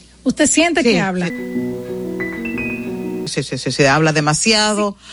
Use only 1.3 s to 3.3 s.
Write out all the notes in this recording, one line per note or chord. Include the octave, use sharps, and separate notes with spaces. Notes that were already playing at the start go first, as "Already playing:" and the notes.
Already playing: B3 B6
F#3
B2
B3
F#3
E4
E4 B6
A#3 B6
E7
B2 D#7
A#3 D#7
F#3
D#4